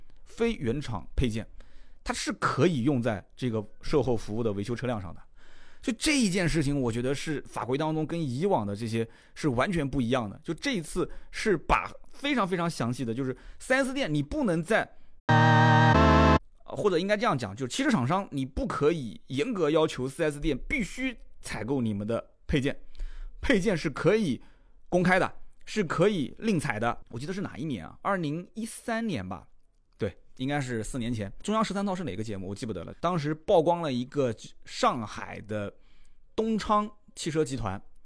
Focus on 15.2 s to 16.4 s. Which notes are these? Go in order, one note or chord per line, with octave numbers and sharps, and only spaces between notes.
A#2 D#3 G5 A#5
D#2 A3 C4 E4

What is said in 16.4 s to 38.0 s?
或者应该这样讲，就是汽车厂商你不可以严格要求 4S 店必须采购你们的配件，配件是可以公开的，是可以另采的。我记得是哪一年啊？二零一三年吧。对应该是四年前，中央十三套是哪个节目？我记不得了。当时曝光了一个上海的东昌汽车集团